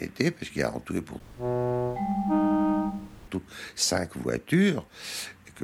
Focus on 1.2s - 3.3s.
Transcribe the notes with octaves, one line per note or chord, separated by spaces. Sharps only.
B2
G3 G#3 G5
D#4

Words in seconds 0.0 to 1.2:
été, parce qu'il y a en tout et pour